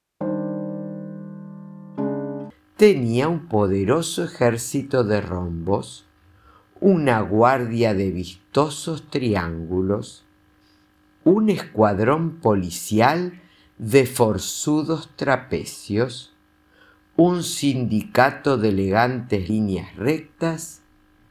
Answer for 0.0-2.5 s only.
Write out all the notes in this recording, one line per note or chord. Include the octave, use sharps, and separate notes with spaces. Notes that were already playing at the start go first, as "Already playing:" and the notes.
D#3 G3 D4 C5
C#3 G#3 D4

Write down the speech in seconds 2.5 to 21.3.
tenía un poderoso ejército de rombos, una guardia de vistosos triángulos, un escuadrón policial de forzudos trapecios, un sindicato de elegantes líneas rectas,